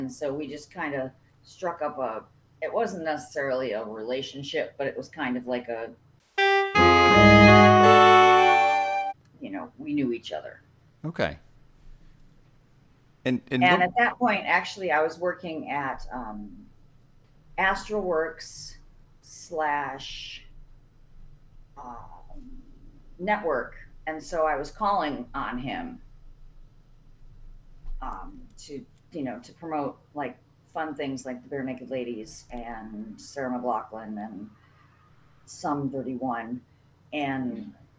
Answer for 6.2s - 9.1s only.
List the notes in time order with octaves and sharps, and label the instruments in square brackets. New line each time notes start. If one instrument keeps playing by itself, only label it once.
[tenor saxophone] G4
[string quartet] F2 F3 [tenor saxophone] G#4
[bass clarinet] C2 [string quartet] G#2 D#5
[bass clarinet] F#4
[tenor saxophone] D4 [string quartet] A4
[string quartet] G5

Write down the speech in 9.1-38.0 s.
you know, we knew each other. Okay. And and, And at that point, actually, I was working at um, Astralwerks slash um, Nettwerk, and so I was calling on him um, to, you know, to promote like fun things like the Barenaked Ladies and Sarah McLachlan and Some 31, and